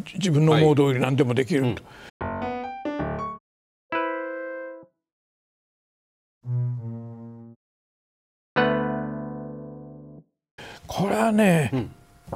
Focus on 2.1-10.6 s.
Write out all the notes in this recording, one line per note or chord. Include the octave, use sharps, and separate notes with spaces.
F#1
B3
G5
D4
D1
C#6
E4 B4 C5
B2
A#2
D2 A3 B3 B4 F#5